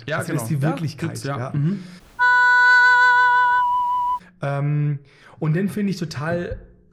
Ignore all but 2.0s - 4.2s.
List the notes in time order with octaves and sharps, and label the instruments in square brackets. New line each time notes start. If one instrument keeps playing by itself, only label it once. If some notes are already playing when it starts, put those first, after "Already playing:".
[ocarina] B5 [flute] F#6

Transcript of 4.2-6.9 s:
Ähm, und den finde ich total